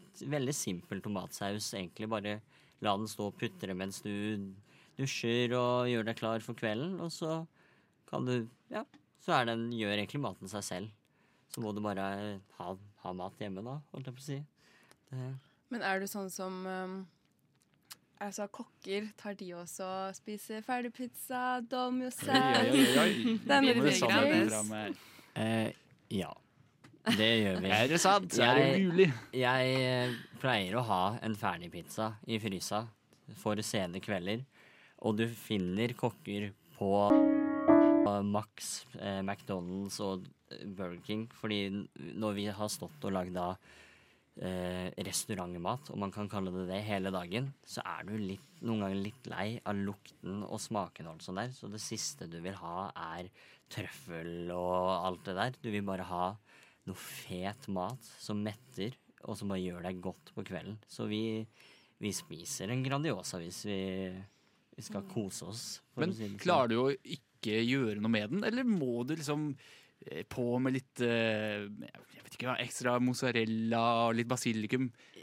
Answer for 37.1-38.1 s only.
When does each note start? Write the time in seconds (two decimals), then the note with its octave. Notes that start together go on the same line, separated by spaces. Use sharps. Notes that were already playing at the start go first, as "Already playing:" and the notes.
Already playing: C#4 D#4
37.68 D4 E4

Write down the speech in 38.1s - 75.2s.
Max, eh, McDonald's og eh, Burger King. Fordi når vi har stått og lagd da eh, restaurantmat, om man kan kalle det det, hele dagen, så er du litt, noen ganger litt lei av lukten og smaken og alt sånt der. Så det siste du vil ha, er trøffel og alt det der. Du vil bare ha noe fet mat som metter, og som bare gjør deg godt på kvelden. Så vi, vi spiser en Grandiosa hvis vi, vi skal kose oss. for Men å si det sånn. klarer du å ikke gjøre noe med den, eller må du liksom på med litt eh, jeg vet ikke hva, ekstra mozzarella og litt basilikum?